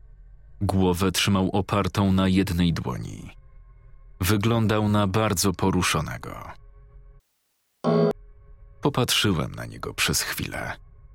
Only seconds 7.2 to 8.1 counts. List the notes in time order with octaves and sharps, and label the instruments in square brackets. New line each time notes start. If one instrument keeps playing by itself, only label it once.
[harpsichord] A1 [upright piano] A#3 G#4 E5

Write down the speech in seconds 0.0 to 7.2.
Głowę trzymał opartą na jednej dłoni. Wyglądał na bardzo poruszonego.